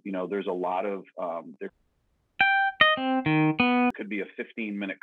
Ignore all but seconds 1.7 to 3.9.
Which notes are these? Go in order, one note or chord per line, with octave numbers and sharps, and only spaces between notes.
G5
D#5
C4
D#3
B3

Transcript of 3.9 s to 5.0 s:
could be a 15 minute